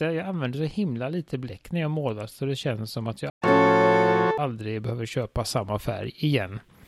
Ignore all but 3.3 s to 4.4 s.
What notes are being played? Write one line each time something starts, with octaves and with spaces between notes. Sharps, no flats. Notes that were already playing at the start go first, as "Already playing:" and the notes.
A2 F3 C#4 F#4 A4 C#5